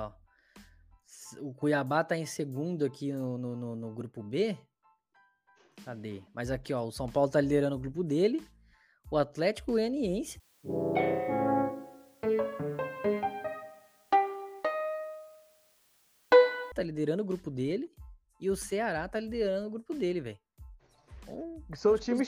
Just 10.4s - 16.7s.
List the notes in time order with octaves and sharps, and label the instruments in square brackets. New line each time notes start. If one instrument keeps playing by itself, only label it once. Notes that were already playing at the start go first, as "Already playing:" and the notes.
[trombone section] G2 C#3 E3
[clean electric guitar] C5 C#5 F#5
[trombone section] C#2 A2 C#4
[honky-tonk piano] A3
C#5
D3
C5
G#3
G5
D#5
[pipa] G4
D#5
B4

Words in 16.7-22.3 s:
tá liderando o grupo dele. E o Ceará tá liderando o grupo dele, velho. Um... São times